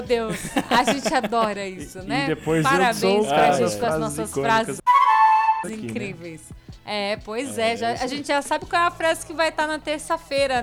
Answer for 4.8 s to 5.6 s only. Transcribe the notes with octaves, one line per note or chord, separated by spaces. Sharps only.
B5
C#6
C6
A5